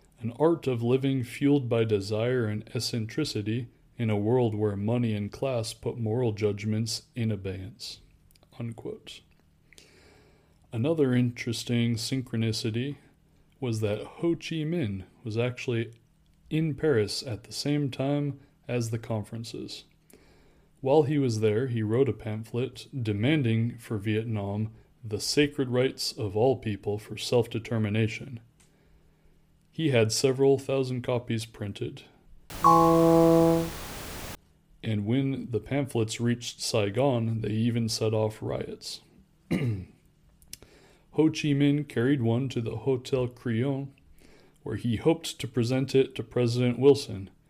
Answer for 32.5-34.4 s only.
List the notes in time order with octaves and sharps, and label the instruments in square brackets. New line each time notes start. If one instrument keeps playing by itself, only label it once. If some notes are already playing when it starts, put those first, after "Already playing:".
[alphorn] E3 [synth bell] G#5 C6 C#6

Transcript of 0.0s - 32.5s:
an art of living fueled by desire and eccentricity in a world where money and class put moral judgments in abeyance. Unquote. Another interesting synchronicity was that Ho Chi Minh was actually in Paris at the same time as the conferences. While he was there, he wrote a pamphlet demanding for Vietnam the sacred rights of all people for self determination. He had several thousand copies printed,